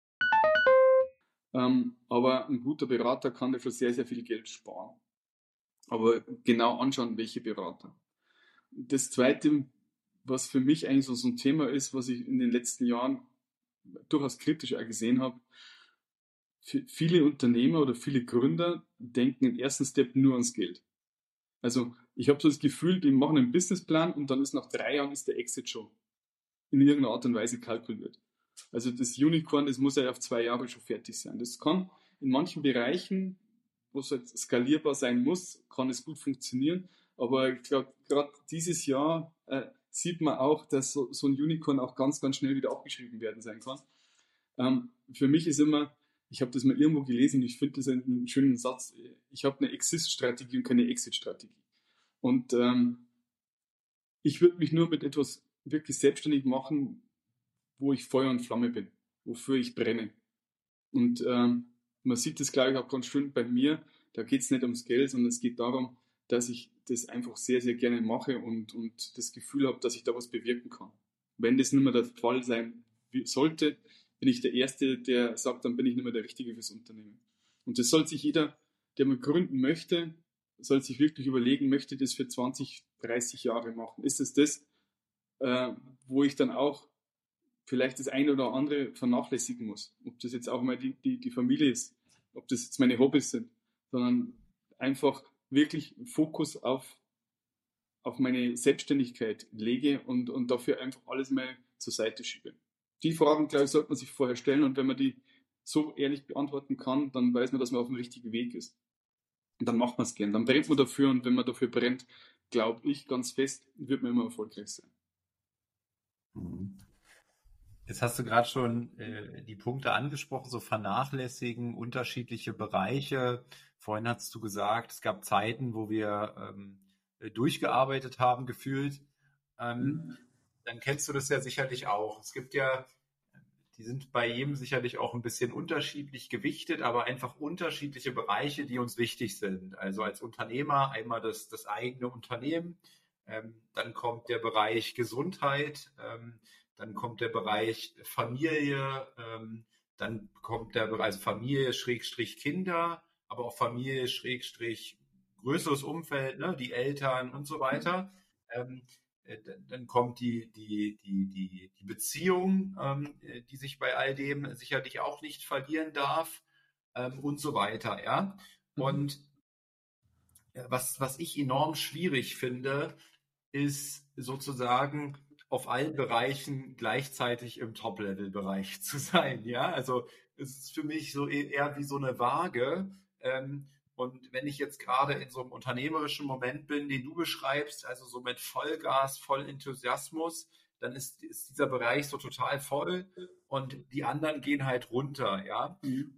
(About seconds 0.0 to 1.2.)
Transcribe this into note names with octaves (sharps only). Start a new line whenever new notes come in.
F#6
A5
D#5
F#6
C5